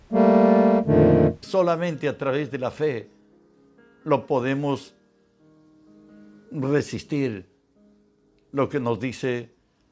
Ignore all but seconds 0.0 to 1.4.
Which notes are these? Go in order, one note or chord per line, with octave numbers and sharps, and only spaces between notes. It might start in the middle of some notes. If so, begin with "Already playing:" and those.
G3 A3 A#3
F2 A#2 D3 D#3 A3